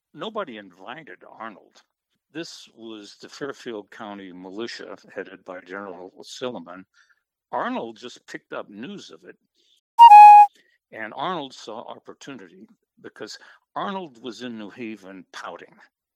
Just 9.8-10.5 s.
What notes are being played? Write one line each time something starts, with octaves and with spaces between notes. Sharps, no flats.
A#5
G#5